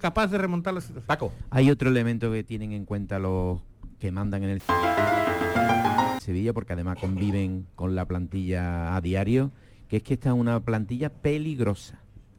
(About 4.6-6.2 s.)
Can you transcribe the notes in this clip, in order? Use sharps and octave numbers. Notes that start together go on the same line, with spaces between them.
F2 C6
E4 F5
G#2 E5
E4 F5
E5
F2
F2
A#2 F5
A#2 G5
G#2 G#5
C4 A#5